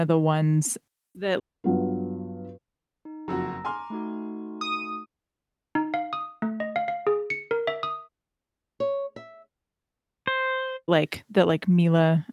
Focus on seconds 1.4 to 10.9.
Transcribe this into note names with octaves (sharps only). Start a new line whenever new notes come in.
G2 F#3 B3 F4
D#4
F#1 F2 F#4 A#5 E6 A#6
G#5 A#5 C6 D6 F6
A3 D#4 F#4
D#6
D#4
F5
D#6
A3
D#5
F5
F5
G#4
C#7
A#4
E5
D#6
C#5
E5
C5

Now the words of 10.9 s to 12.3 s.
like that like Mila